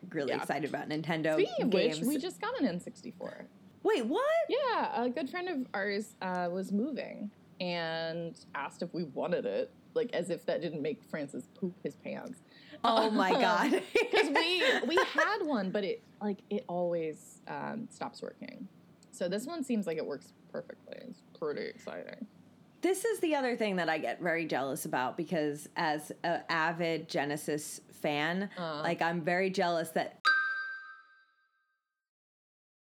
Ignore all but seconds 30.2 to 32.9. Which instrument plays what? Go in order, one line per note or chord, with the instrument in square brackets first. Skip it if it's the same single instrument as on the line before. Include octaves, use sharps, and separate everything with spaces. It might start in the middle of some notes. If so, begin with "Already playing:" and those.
[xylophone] D#6 E6 G6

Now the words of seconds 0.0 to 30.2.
really Yeah. excited about Nintendo Speaking of games. which, we just got an N64. Wait, what? Yeah, a good friend of ours uh, was moving and asked if we wanted it, like as if that didn't make Francis poop his pants. Oh my god. Because we we had one, but it like it always um, stops working. So this one seems like it works perfectly. It's pretty exciting. This is the other thing that I get very jealous about because as an avid Genesis fan, Uh. like I'm very jealous that